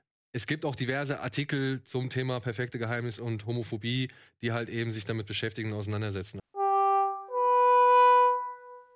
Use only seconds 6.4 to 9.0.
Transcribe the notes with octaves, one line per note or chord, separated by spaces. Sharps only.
G4
B4